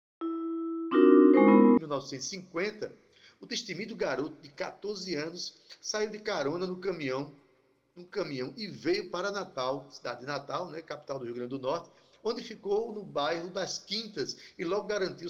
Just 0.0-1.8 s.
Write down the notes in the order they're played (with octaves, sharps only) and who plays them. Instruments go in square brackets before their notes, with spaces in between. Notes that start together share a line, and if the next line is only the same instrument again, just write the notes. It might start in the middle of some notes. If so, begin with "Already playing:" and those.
[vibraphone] E4
C4 D4 D#4 F4 F#4 A#4
G#3 C#4 D#4 A#4 C5
B3 E4 A#4